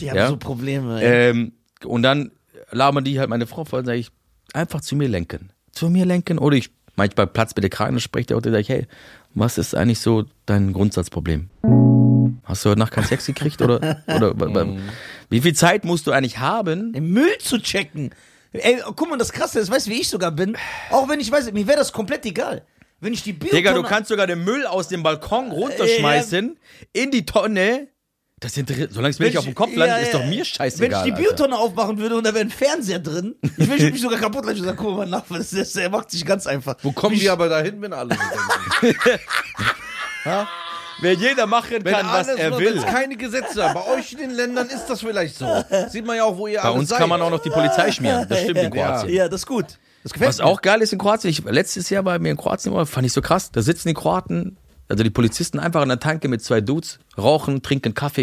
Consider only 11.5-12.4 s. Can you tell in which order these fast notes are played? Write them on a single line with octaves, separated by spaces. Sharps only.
A3 B2 C#4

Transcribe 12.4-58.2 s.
Hast du heute Nacht keinen Sex gekriegt? Oder, oder wie viel Zeit musst du eigentlich haben? Den Müll zu checken. Ey, guck mal, das Krasse ist, weißt du, wie ich sogar bin? Auch wenn ich weiß, mir wäre das komplett egal. Wenn ich die Biotonne... Digga, du kannst sogar den Müll aus dem Balkon runterschmeißen, in die Tonne. Das interessiert, solange es mir Wenn nicht auf dem Kopf landet, ist doch mir scheißegal. Wenn ich die Alter. Biotonne aufmachen würde und da wäre ein Fernseher drin, ich würde mich sogar kaputt lassen. Ich sage, guck mal, Nachbar, das ist, der macht sich ganz einfach. wo kommen wir aber dahin, wenn alle denken? Wenn jeder machen Wenn kann, was er wenn will. es keine Gesetze haben. Bei euch in den Ländern ist das vielleicht so. Sieht man ja auch, wo ihr Bei alle uns seid. kann man auch noch die Polizei schmieren. Das stimmt in Ja. Kroatien. Ja, das ist gut. Das gefällt Was mir. auch geil ist in Kroatien, ich, letztes Jahr bei mir in Kroatien war, fand ich so krass. Da sitzen die Kroaten, also die Polizisten einfach an der Tanke mit zwei Dudes, rauchen, trinken Kaffee.